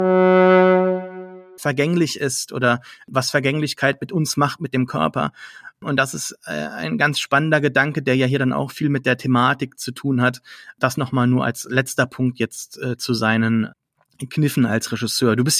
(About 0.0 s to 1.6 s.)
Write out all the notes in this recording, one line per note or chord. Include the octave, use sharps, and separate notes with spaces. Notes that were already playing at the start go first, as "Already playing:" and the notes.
Already playing: F#3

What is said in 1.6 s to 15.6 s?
vergänglich ist oder was Vergänglichkeit mit uns macht, mit dem Körper. Und das ist äh, ein ganz spannender Gedanke, der ja hier dann auch viel mit der Thematik zu tun hat. Das nochmal nur als letzter Punkt jetzt äh, zu seinen Kniffen als Regisseur. Du bist